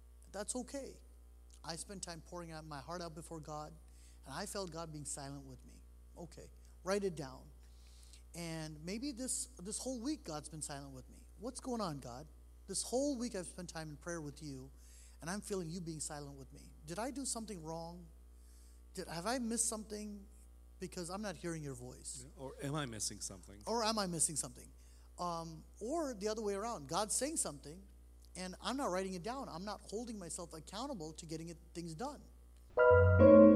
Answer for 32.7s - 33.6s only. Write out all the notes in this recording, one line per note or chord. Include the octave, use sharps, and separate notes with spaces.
B4 D#5 B5 F6
F#2
A3 B3 D#4 C5 C#5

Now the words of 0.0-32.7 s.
That's okay. I spent time pouring out my heart out before God, and I felt God being silent with me. Okay, write it down. And maybe this this whole week God's been silent with me. What's going on, God? This whole week I've spent time in prayer with you, and I'm feeling you being silent with me. Did I do something wrong? Did have I missed something? Because I'm not hearing your voice. Or am I missing something? Or am I missing something? Um, or the other way around. God's saying something, and I'm not writing it down. I'm not holding myself accountable to getting it, things done.